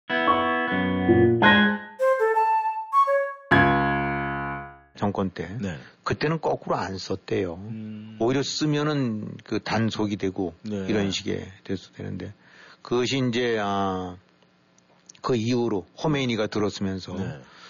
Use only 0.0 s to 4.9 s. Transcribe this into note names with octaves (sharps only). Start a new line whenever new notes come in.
B3 E4
C#6
F#2 B3
A#2
G#3 C5 G#5 A5 F#6 A#6
C5
A4
A5
C#6
C#5
C#2 G#6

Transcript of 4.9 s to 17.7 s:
정권 때 네. 그때는 거꾸로 안 썼대요. 음. 오히려 쓰면은 그 단속이 되고 네. 이런 식의 돼서 되는데 그것이 이제 아, 그 이후로 호메이니가 들었으면서 네.